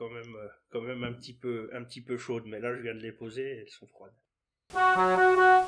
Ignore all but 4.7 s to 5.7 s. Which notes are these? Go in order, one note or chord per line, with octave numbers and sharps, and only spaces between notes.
F#4
F#3
F#4
F#4